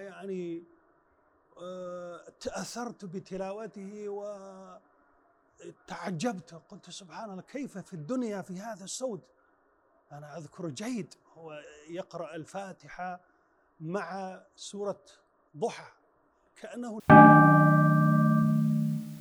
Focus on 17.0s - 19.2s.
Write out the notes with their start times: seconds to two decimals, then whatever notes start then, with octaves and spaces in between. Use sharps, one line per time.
17.10 D#3 F#3 A3 C#4 D4 D#5 D6 G6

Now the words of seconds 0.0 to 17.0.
يعني آه، تأثرت بتلاوته وتعجبت قلت سبحان الله كيف في الدنيا في هذا الصوت؟ أنا أذكر جيد هو يقرأ الفاتحة مع سورة ضحى كأنه